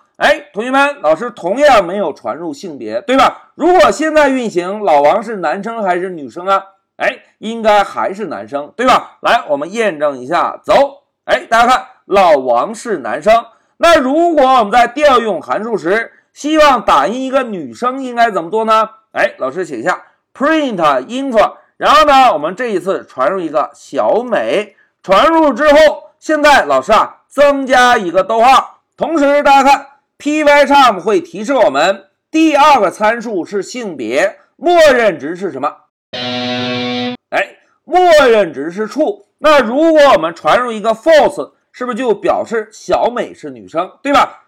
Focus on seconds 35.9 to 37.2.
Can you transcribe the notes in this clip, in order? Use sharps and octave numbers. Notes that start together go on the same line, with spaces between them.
B3 D#5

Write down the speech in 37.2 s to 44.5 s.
哎，默认值是 true。那如果我们传入一个 false，是不是就表示小美是女生，对吧？